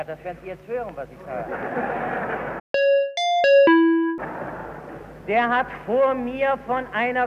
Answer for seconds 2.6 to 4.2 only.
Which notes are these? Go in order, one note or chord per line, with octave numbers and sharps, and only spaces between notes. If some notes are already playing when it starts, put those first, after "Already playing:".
C#5
F5
C#5
E4